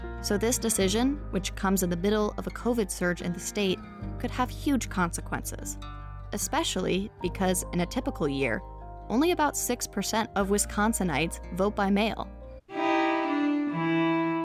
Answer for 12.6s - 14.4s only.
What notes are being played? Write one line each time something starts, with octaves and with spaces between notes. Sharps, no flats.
D#4 E4 G4
D4
E3 E4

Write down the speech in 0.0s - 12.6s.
So, this decision, which comes in the middle of a COVID surge in the state, could have huge consequences, especially because in a typical year, only about 6% of Wisconsinites vote by mail.